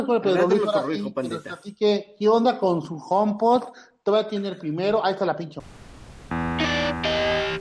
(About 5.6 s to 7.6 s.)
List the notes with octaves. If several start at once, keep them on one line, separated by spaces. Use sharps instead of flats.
E2
D#4 D5
G4 D#5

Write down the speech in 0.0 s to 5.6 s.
con el Pedro Luis. así que, ¿qué onda con su HomePod? Todavía tiene el primero, ahí está la pinche